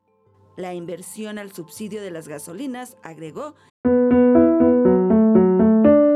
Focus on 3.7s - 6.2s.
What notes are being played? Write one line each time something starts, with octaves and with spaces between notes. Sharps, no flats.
B3
B3
E4
B3
F#3
A3
F#3
A3
D4